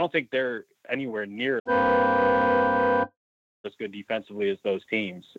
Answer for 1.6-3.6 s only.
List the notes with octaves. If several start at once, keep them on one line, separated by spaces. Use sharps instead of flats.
G2 A#3 C4 B4 G6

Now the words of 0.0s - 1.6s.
don't think they're anywhere near